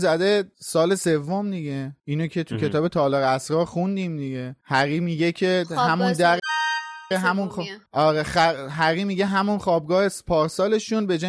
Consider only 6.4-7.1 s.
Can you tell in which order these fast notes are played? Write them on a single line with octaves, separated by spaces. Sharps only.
G6 D#6 A#5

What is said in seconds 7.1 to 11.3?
همون خ... آره خ- هری میگه همون خوابگاه پارسالشون به جای